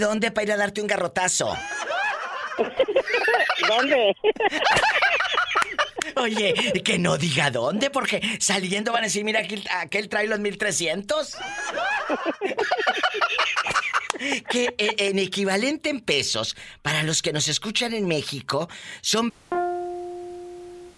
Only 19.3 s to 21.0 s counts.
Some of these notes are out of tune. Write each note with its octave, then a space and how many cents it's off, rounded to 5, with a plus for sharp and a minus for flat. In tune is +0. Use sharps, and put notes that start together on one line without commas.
F4 +20